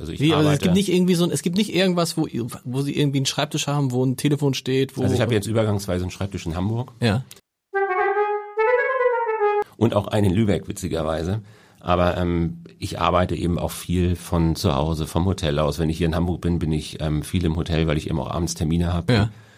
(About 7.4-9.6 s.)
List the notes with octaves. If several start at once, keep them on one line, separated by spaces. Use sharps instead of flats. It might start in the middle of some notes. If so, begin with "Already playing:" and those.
G4
F#4
G#4
G4
G#4
A4
B4
C#5
C5
B4
A#4
A4
G#4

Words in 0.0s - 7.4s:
Also ich Wie, also arbeite, es gibt nicht irgendwie so ein, es gibt nicht irgendwas, wo, wo Sie irgendwie einen Schreibtisch haben, wo ein Telefon steht, wo. also ich habe jetzt übergangsweise einen Schreibtisch in Hamburg Ja.